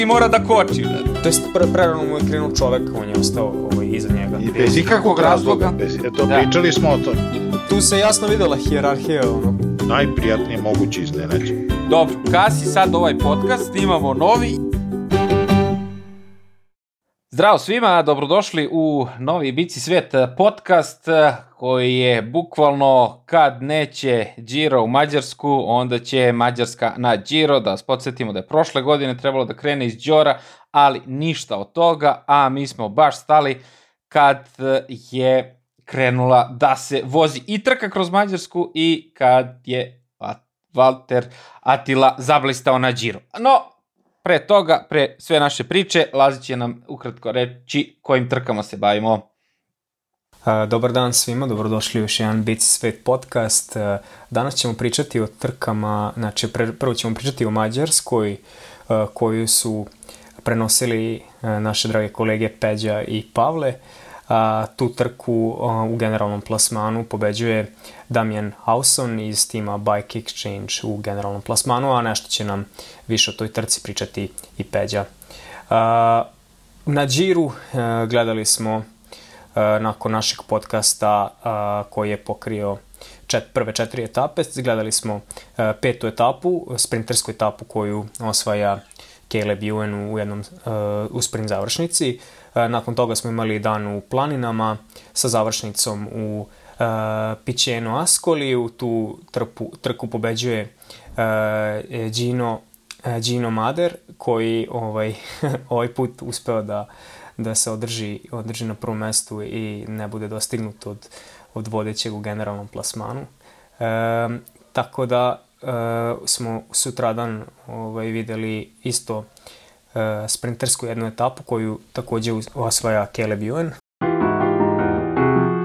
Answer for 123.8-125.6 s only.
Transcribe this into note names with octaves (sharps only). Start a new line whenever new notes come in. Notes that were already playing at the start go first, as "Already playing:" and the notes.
E3 F4 G4
G#2 E4 F#4
E3 F4 G4
G#2
E2
E2
C3 F#4 G#4
F3